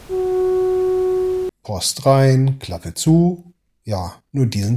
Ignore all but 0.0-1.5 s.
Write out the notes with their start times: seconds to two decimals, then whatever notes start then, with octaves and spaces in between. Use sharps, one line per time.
0.11 F#4